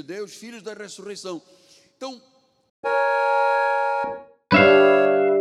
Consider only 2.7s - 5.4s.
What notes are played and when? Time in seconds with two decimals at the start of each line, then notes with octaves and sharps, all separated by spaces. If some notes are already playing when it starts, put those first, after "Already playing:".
2.84 A#4 C#5 G#5
4.52 G3 D4 B4 C#5 E5 F5